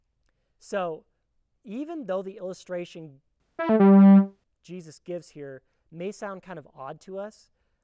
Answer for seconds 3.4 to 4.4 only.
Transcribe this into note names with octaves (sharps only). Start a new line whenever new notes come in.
E4
A3
G3